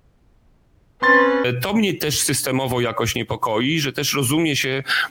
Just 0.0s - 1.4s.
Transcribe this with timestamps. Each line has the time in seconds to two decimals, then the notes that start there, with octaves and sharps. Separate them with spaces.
1.02 C4 C#4 B4 C6 A6